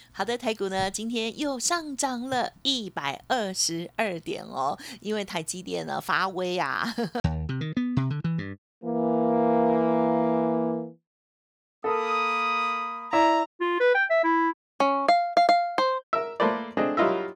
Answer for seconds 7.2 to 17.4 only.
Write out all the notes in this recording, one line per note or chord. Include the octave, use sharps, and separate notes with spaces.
D#2
C3
D#3
B3
C3
D3
E3
G2
E3 A#3
A#3 A4 A#4 B5 D#6
E4 D5 A#5
F4
B4
G5
E5
E4
C#4
F5
F5
F5
C5
A#4 E5
A3 A#3 A4 B4 C5 D5
A3 C4 D4 G#4 D#5
F#3 G3 E4 F4 D#5 E5